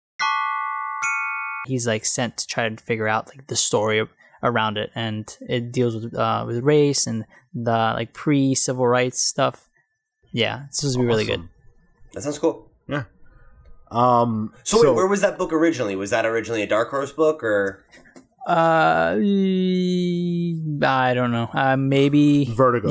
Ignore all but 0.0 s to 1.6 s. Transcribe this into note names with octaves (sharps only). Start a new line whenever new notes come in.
A5 C#6 D6 F#6 B6 C7
F6 C#7 D#7